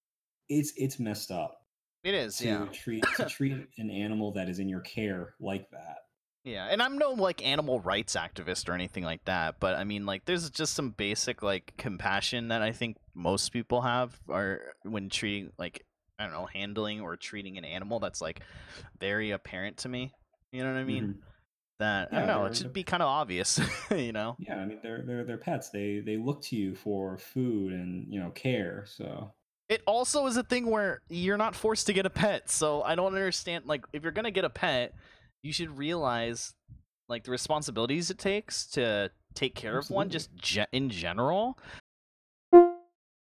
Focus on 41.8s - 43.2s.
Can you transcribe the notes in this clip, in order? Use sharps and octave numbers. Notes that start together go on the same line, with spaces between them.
F4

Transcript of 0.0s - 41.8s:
it's it's messed up It is, to yeah. treat to treat an animal that is in your care like that. Yeah, and I'm no like animal rights activist or anything like that, but I mean like there's just some basic like compassion that I think most people have are when treating like I don't know, handling or treating an animal that's like very apparent to me. You know what I mean? Mhm. That I don't know, it should be kind of obvious, you know. Yeah, I mean they're they're they're pets. They they look to you for food and you know care. So It also is a thing where you're not forced to get a pet, so I don't understand. Like, if you're gonna get a pet, you should realize like the responsibilities it takes to take care of one, just ge- in general.